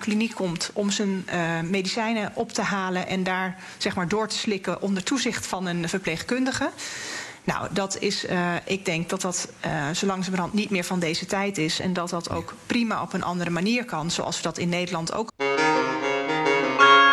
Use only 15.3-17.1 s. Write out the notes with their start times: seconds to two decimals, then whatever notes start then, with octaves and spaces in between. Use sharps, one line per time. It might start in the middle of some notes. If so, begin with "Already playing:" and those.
15.40 C#3
15.57 D#3
15.75 C3
16.02 C#3
16.27 D#3
16.45 C#3
16.62 C3
16.79 C#3 C#6 F6 G#6